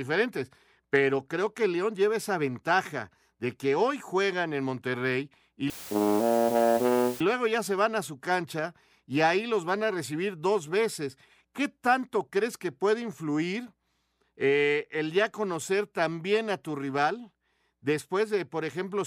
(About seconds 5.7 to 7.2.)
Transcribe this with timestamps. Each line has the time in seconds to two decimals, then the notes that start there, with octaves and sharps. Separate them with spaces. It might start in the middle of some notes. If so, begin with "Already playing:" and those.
5.91 G#2
6.20 A#2
6.50 A#2
6.80 B2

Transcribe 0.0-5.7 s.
diferentes. pero creo que León lleva esa ventaja de que hoy juegan en Monterrey y